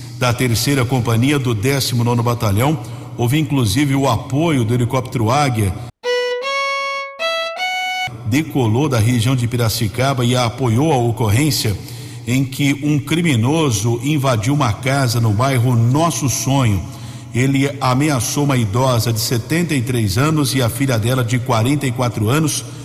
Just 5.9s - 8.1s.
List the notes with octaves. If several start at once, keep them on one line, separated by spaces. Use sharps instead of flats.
B4
C#5
E5
F#5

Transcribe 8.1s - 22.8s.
decolou da região de Piracicaba e apoiou a ocorrência em que um criminoso invadiu uma casa no bairro Nosso Sonho ele ameaçou uma idosa de 73 anos e a filha dela de 44 anos.